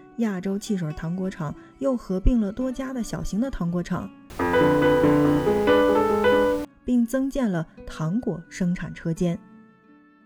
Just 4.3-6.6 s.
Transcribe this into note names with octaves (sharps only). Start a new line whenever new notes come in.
F2
B4
D3
F2 B4
D3
F2
G#3
D4 B4
G#3
A4
G#3
B4
D4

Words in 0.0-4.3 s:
亚洲汽水糖果厂又合并了多家的小型的糖果厂，